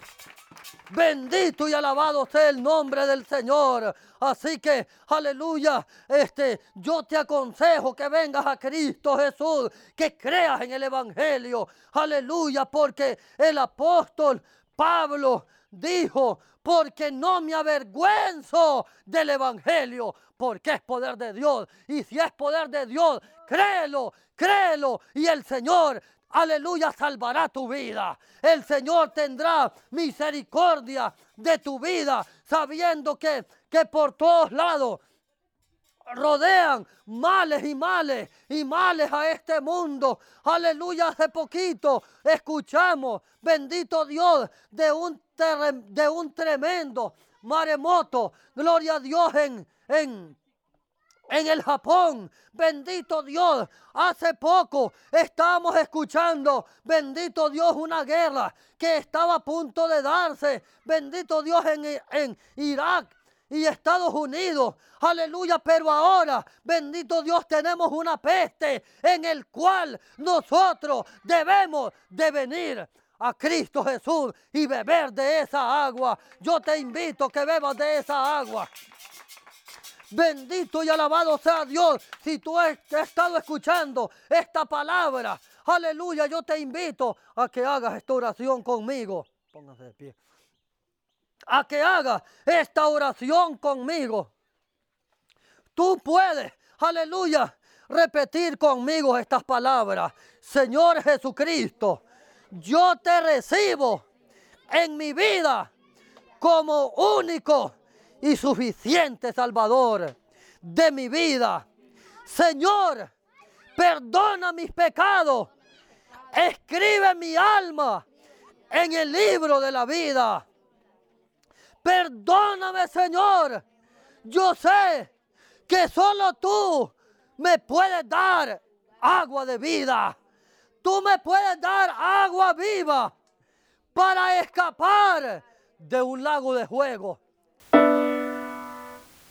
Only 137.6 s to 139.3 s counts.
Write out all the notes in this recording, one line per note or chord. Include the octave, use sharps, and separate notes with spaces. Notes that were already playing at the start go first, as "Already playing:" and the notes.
B3 D4 E5